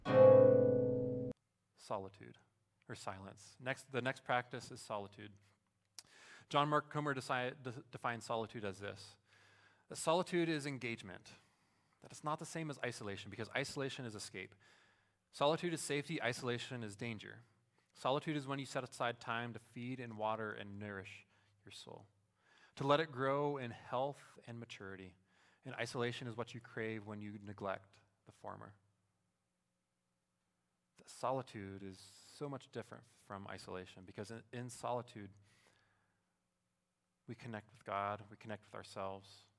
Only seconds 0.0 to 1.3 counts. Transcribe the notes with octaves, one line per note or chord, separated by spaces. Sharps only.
A2 C3 G#3 B3 D4 F#4